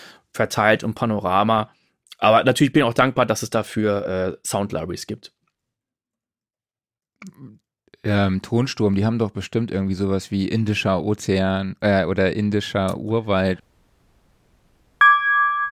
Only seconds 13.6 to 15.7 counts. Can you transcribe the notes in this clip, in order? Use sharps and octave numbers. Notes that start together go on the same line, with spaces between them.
D6 G#6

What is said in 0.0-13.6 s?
verteilt im Panorama. Aber natürlich bin ich auch dankbar, dass es dafür äh, Sound Libraries gibt. Ähm, Tonsturm, die haben doch bestimmt irgendwie sowas wie indischer Ozean äh, oder indischer Urwald